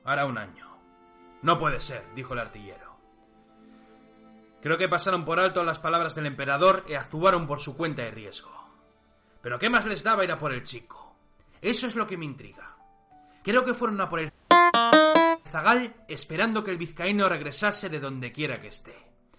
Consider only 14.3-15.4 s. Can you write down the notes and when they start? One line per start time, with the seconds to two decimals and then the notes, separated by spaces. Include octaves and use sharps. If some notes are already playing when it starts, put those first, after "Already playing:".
14.51 F4
14.74 A#3
14.93 D#4
15.15 E4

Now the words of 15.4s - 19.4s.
zagal esperando que el vizcaíno regresase de donde quiera que esté.